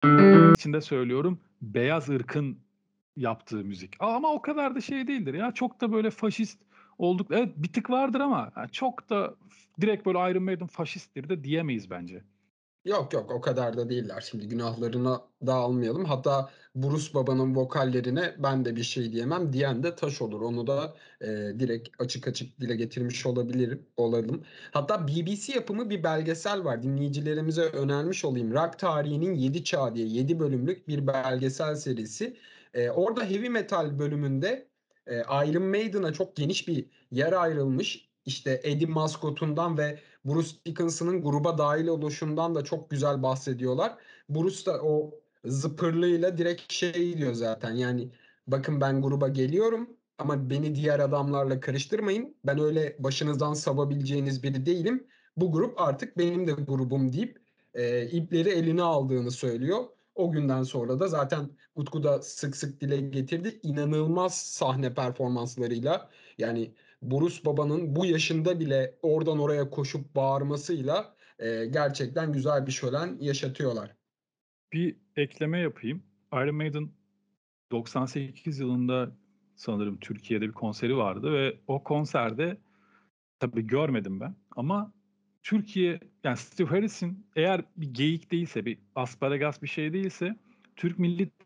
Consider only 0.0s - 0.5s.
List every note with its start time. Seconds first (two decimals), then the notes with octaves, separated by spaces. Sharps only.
0.04 D3
0.18 G3
0.33 E3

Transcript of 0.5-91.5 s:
içinde söylüyorum beyaz ırkın yaptığı müzik. Ama o kadar da şey değildir ya. Çok da böyle faşist olduk. Evet bir tık vardır ama yani çok da direkt böyle Iron Maiden faşisttir de diyemeyiz bence. Yok yok o kadar da değiller. Şimdi günahlarına dağılmayalım. Hatta Bruce Baba'nın vokallerine ben de bir şey diyemem diyen de taş olur. Onu da e, direkt açık açık dile getirmiş olabilirim, olalım. Hatta BBC yapımı bir belgesel var. Dinleyicilerimize önermiş olayım. Rock tarihinin 7 çağı diye 7 bölümlük bir belgesel serisi. E, orada heavy metal bölümünde e, Iron Maiden'a çok geniş bir yer ayrılmış işte Eddie maskotundan ve Bruce Dickinson'ın gruba dahil oluşundan da çok güzel bahsediyorlar. Bruce da o zıpırlığıyla direkt şey diyor zaten yani bakın ben gruba geliyorum ama beni diğer adamlarla karıştırmayın. Ben öyle başınızdan savabileceğiniz biri değilim. Bu grup artık benim de grubum deyip e, ipleri eline aldığını söylüyor. O günden sonra da zaten Utku da sık sık dile getirdi. İnanılmaz sahne performanslarıyla yani Bruce Baba'nın bu yaşında bile oradan oraya koşup bağırmasıyla e, gerçekten güzel bir şölen yaşatıyorlar. Bir ekleme yapayım. Iron Maiden 98 yılında sanırım Türkiye'de bir konseri vardı ve o konserde tabii görmedim ben ama Türkiye yani Steve Harris'in eğer bir geyik değilse bir asparagas bir şey değilse Türk milli